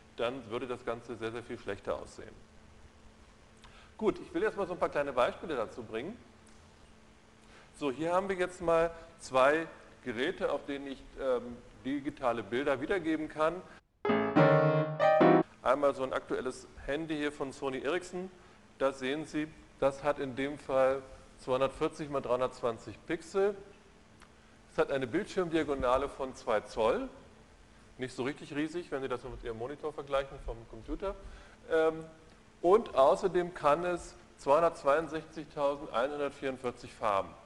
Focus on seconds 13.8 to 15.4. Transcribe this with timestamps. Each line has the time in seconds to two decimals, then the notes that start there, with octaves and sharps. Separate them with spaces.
14.05 A1 G#4
14.36 D3 D#3 C#4 D4
15.00 D5 D#5 G5
15.20 E3 G3 C4 D#4 F4 F#4